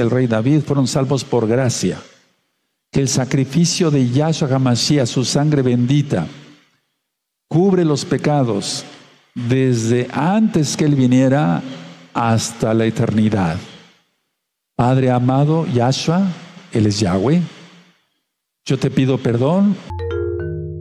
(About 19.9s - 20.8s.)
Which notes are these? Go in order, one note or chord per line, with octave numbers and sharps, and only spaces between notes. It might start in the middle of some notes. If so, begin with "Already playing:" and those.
Already playing: F2
A#4
G#2 F4 G#4
D#3